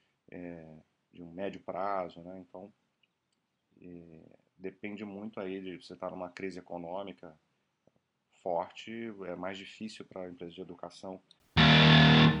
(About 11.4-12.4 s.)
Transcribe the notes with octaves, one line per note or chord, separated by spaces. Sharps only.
D#2 G3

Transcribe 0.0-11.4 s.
é, de um médio prazo, né? Então e depende muito aí de você estar numa crise econômica forte, é mais difícil para a empresa de educação